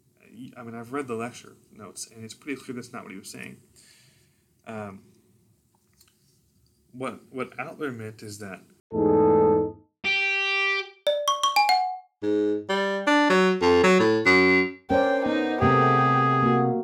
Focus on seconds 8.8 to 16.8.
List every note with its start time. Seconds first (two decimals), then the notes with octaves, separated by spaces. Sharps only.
8.93 E2 G#2 A3 D#4 G#4 A4
10.05 G4
11.07 D5
11.28 C#6
11.43 C#6
11.56 G#5
11.69 F#5
12.23 G#2
12.69 G3
13.07 D4
13.30 F#3
13.61 F2
13.83 F#3
13.99 A2
14.26 F#2
14.90 C#4 A#4 C5 D5 G5
15.26 B3 D#4
15.62 C3 A3 B3 G4 G#4 A#4
16.43 A#3 F#4